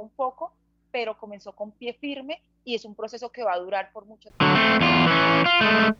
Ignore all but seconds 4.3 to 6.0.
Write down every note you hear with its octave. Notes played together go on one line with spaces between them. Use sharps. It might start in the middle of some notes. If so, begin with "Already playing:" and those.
D3 F#3
A3 C4
E2 F4
E3 C#4
F4
G#3 A3